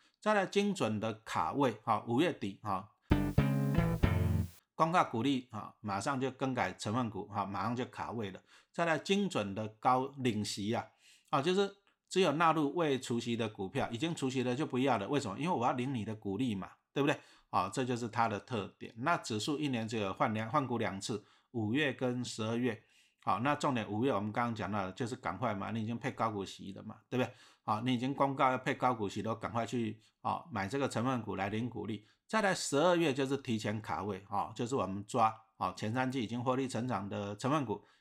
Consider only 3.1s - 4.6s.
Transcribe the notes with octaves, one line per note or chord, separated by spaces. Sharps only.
F#1 G3 D4
C#3 G#3 B3 C4
D#1 A#1 A2 E3
F2 A2 D3 D#3